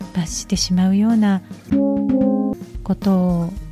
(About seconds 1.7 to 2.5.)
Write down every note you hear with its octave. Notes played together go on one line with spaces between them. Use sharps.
G#3 C#4
G#3
C4
G#3